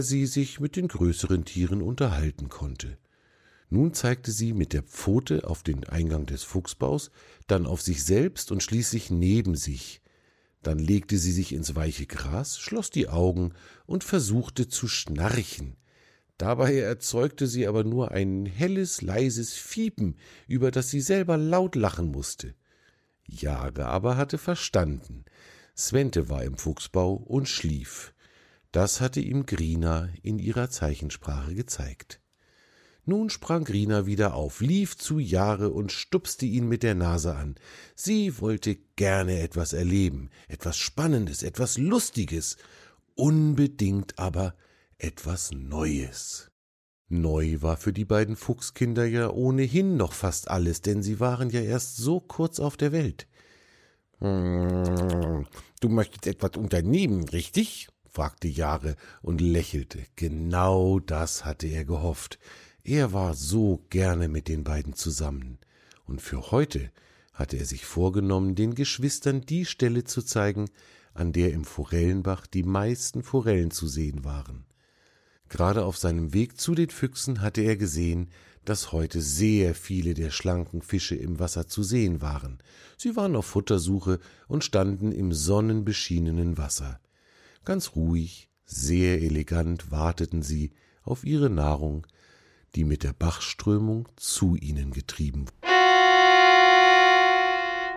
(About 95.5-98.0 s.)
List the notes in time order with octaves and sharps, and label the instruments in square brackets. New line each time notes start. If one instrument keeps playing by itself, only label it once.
[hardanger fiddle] F4 F#4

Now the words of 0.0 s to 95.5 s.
sie sich mit den größeren Tieren unterhalten konnte. Nun zeigte sie mit der Pfote auf den Eingang des Fuchsbaus, dann auf sich selbst und schließlich neben sich. Dann legte sie sich ins weiche Gras, schloss die Augen und versuchte zu schnarchen. Dabei erzeugte sie aber nur ein helles, leises Fiepen, über das sie selber laut lachen musste. Jage aber hatte verstanden. Svente war im Fuchsbau und schlief. Das hatte ihm Grina in ihrer Zeichensprache gezeigt. Nun sprang Grina wieder auf, lief zu Jahre und stupste ihn mit der Nase an. Sie wollte gerne etwas erleben, etwas Spannendes, etwas Lustiges, unbedingt aber etwas Neues. Neu war für die beiden Fuchskinder ja ohnehin noch fast alles, denn sie waren ja erst so kurz auf der Welt. Hm, du möchtest etwas unternehmen, richtig? fragte Jahre und lächelte. Genau das hatte er gehofft. Er war so gerne mit den beiden zusammen. Und für heute hatte er sich vorgenommen, den Geschwistern die Stelle zu zeigen, an der im Forellenbach die meisten Forellen zu sehen waren. Gerade auf seinem Weg zu den Füchsen hatte er gesehen, dass heute sehr viele der schlanken Fische im Wasser zu sehen waren. Sie waren auf Futtersuche und standen im sonnenbeschienenen Wasser. Ganz ruhig, sehr elegant warteten sie auf ihre Nahrung, die mit der Bachströmung zu ihnen getrieben